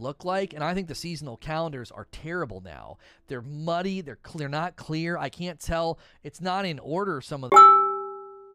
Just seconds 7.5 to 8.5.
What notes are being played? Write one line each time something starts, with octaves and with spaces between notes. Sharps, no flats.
G4 G#5 E6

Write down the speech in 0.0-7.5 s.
look like and i think the seasonal calendars are terrible now. They're muddy they're clear not clear i can't tell it's not in order some of